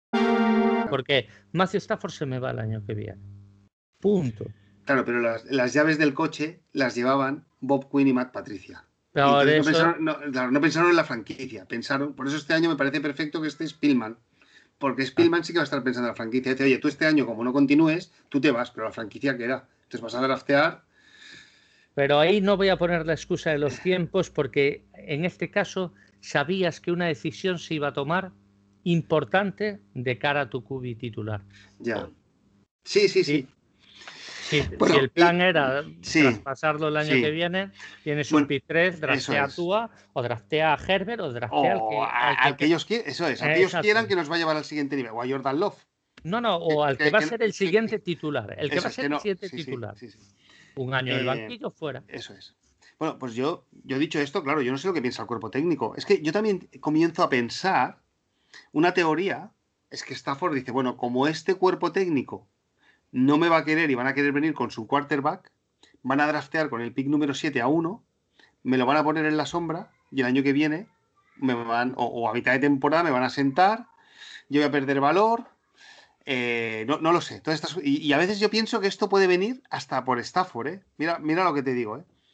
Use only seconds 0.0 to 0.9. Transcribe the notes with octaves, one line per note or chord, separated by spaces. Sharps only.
A3 A#3 G4 A#4 F5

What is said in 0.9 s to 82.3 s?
Porque Matthew Stafford se me va el año que viene. Punto. Claro, pero las, llaves del coche las llevaban Bob Quinn y Matt Patricia. No, pensaron, en la franquicia, pensaron, por eso este año me parece perfecto que esté Spillman, porque Spillman sí que va a estar pensando en la franquicia. Dice, oye, tú este año como no continúes, tú te vas, pero la franquicia queda. Entonces vas a draftear. Pero ahí no voy a poner la excusa de los tiempos, porque en este caso sabías que una decisión se iba a tomar importante de cara a tu cubi titular. Ya. Sí, sí, sí. Si el plan era traspasarlo el año que viene, tienes un pick 3, draftea a Tua, o draftea a Herbert, o draftea al que, ellos quieran. Eso es, al que ellos quieran que nos va a llevar al siguiente nivel, o a Jordan Love. No, no, o al que, va a ser el siguiente titular. El que va a ser el siguiente titular. un año de eh, banquillo fuera. Eso es. Bueno, pues yo, yo he dicho esto, claro, yo no sé lo que piensa el cuerpo técnico. Es que yo también comienzo a pensar una teoría es que Stafford dice, bueno, como este cuerpo técnico no me va a querer y van a querer venir con su quarterback, van a draftear con el pick número 7 a 1, me lo van a poner en la sombra y el año que viene me van, o, a mitad de temporada me van a sentar, yo voy a perder valor, eh, no, lo sé. y, a veces yo pienso que esto puede venir hasta por Stafford, ¿eh? Mira, mira lo que te digo, ¿eh?